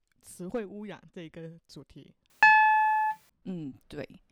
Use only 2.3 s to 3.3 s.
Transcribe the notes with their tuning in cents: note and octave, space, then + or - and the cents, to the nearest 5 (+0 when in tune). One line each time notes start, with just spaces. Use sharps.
A5 -35